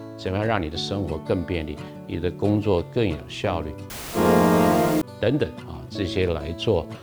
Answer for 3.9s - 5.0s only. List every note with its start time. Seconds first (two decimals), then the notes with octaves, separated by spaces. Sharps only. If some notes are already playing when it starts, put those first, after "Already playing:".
4.15 F2 G#2 F3 A3 A#3
4.68 D#3